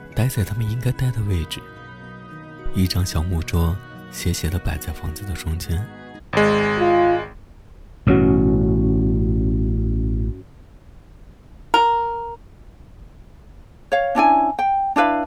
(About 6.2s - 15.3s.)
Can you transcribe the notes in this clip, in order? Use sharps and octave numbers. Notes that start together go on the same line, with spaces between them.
G#1 G#3
F4
A1 G2 B2 C#4 F#4
A#4
C#5 F5
C#4 D4 E4 G#5
G5
D4 E4 B4 F5